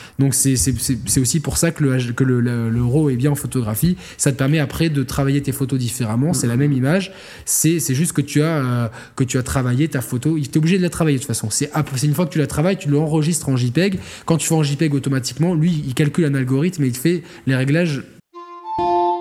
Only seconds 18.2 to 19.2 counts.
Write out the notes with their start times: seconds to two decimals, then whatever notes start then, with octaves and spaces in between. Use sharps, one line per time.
18.33 F4
18.62 A5
18.79 F4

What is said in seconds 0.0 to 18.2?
Donc c'est c'est c'est aussi pour ça que le que le le RAW est bien en photographie, ça te permet après de travailler tes photos différemment. C'est la même image, c'est juste que tu as euh, que tu as travaillé ta photo. Il est obligé de la travailler de toute façon. C'est une fois que tu la travailles, tu l'enregistres en JPEG. Quand tu fais en JPEG automatiquement, lui, il calcule un algorithme et il fait les réglages